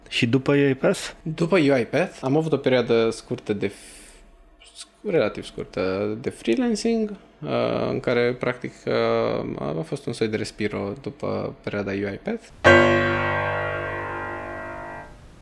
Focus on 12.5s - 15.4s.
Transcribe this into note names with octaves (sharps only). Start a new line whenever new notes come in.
G1 F4 C#5 G6 B6